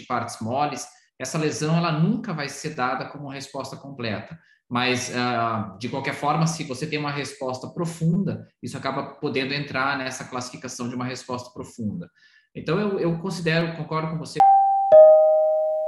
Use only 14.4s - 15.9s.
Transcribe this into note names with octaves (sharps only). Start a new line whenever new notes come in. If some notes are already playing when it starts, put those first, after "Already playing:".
Already playing: G5
D#5